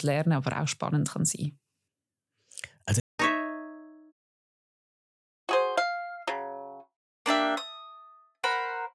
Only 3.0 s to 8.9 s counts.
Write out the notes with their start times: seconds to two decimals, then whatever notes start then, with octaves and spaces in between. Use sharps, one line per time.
3.19 D#4 C#5 E5
5.49 F#4 G#4 C5
5.77 F5
6.27 C#3 F#3
7.26 A#3 D4 G4 E5
7.57 D#6
8.44 A#4 C5 F#5 B5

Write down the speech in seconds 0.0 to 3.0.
Lernen aber auch spannend kann sein. Also